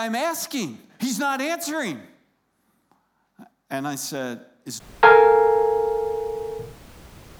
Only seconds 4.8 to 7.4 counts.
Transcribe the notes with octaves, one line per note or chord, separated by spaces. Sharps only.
A4 A#4 F5 G#5 A#5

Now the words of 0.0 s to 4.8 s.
I'm asking. He's not answering. And I said, Is